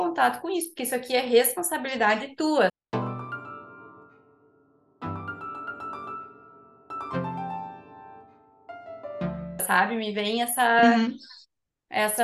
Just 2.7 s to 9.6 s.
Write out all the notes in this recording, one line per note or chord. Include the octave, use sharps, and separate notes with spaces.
B2 G3 B3 E4 A4 C6
E6
D6
D6
F6
E6
G2 E3 B3 E6
D6
F6
E6
E6
F6
E6
D6
E6
E6
D6
E2 C3 F3 C4 C6
A5
G5
A5
F5
E5
D5
D2 D3 F3 E5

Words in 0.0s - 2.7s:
contato com isso, porque isso aqui é responsabilidade tua,